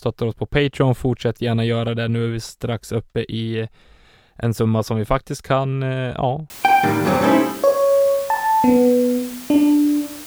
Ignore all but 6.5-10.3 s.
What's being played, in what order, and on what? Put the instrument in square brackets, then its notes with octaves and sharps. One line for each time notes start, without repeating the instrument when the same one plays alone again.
[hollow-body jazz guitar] G5
A2 D#3 G3 A#3 D4
E2 G2 C3 F#3 G3 C4
G3 A3 C#4 D#4 E4 C5
[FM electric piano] C#5
A5
B3
D4